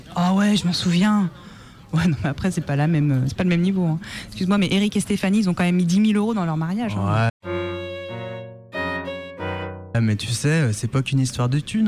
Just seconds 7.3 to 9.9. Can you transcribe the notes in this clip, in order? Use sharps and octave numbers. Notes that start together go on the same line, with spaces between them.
F#2 F3 C#5
A#2 F#3
F2 C#3 F#3 D#5
C#5
F#2 D#3 F#3 B4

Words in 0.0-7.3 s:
Ah ouais, je m'en souviens. Ouais, non, mais après, c'est pas, la même, euh, c'est pas le même niveau. hein. Excuse-moi, mais Eric et Stéphanie, ils ont quand même mis 10 000 euros dans leur mariage. hein.